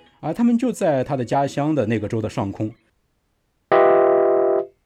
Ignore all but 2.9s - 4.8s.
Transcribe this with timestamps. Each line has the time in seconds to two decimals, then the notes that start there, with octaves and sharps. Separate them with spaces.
3.72 F4 G4 B4 D#5 E5